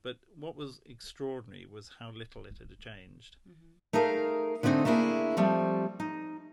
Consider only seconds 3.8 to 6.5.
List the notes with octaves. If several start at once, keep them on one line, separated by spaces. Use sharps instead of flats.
A3 D#4 G#4 A#4 F5
D3 G#3 A3 C4 D#4
A3 A#3 D4 E4 G#4
F3 G3 A3 C4
D#4